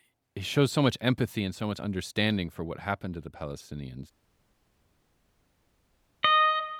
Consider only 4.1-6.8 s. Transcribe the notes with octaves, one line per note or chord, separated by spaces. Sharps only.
D#5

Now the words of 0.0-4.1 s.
it shows so much empathy and so much understanding for what happened to the Palestinians